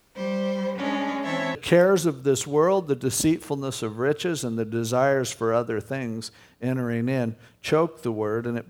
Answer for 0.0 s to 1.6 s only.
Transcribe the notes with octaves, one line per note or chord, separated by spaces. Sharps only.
G3 C5
G#3 C#4 D4
E3 C4 C#5 E5 A5